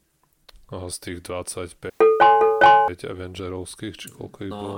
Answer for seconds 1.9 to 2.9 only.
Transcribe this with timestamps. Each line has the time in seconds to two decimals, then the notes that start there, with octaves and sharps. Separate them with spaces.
2.00 A4
2.20 C#5 G#5 C6
2.41 A4
2.61 C#5 G#5 C6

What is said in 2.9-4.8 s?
Avengerovských, či koľko ich no, bolo?